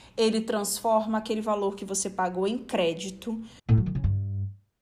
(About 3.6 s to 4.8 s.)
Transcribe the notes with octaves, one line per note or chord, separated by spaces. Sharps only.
A2
F#3
D#3
C#3
G2